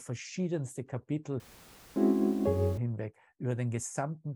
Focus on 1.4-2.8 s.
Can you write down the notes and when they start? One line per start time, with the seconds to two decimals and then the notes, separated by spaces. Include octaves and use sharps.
1.96 G#3 C4 C#4 E4 F#4
2.45 F#2 G#4 C#5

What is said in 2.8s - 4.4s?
hinweg, über den gesamten